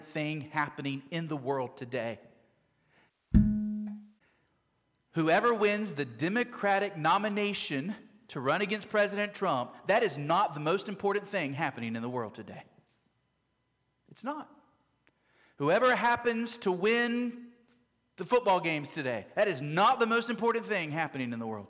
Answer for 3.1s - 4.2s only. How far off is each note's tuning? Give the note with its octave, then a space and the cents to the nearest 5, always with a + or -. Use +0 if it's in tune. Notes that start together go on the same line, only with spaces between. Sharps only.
G#3 +30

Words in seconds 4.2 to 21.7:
Whoever wins the Democratic nomination to run against President Trump, that is not the most important thing happening in the world today. It's not. Whoever happens to win the football games today, that is not the most important thing happening in the world